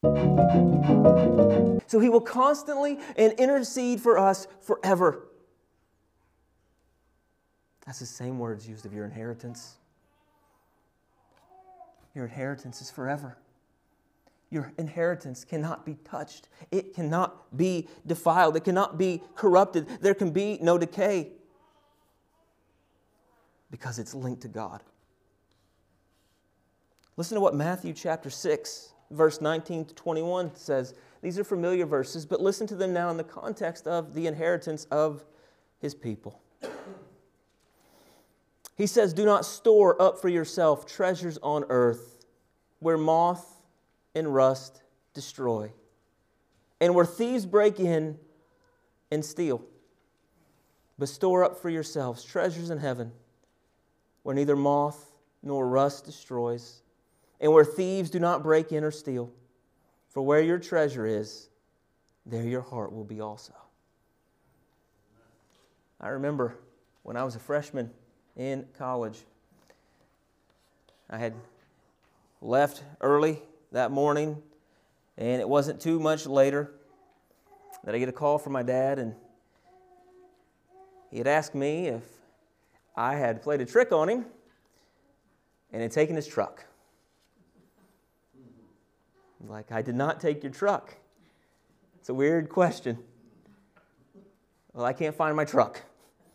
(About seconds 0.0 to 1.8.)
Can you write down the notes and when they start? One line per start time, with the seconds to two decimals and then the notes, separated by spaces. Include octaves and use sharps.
0.03 D2 B4 D#5
0.21 D3 F#3
0.37 F2 D5 F5
0.54 F3 B3
0.71 D3
0.88 G#3 B3 D4
1.04 F2 B4 D#5
1.21 F3 A#3
1.38 G#2 A#4 D5
1.55 F#3 A#3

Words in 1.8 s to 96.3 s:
So he will constantly and intercede for us forever. That's the same words used of your inheritance. Your inheritance is forever. Your inheritance cannot be touched. It cannot be defiled. It cannot be corrupted. There can be no decay because it's linked to God. Listen to what Matthew chapter 6, verse 19 to 21 says. These are familiar verses, but listen to them now in the context of the inheritance of his people. He says, Do not store up for yourself treasures on earth where moth and rust destroy, and where thieves break in and steal. But store up for yourselves treasures in heaven where neither moth nor rust destroys, and where thieves do not break in or steal. For where your treasure is, there your heart will be also. I remember when I was a freshman in college, I had left early that morning, and it wasn't too much later that I get a call from my dad, and he had asked me if I had played a trick on him and had taken his truck. Like, I did not take your truck. It's a weird question. Well, I can't find my truck.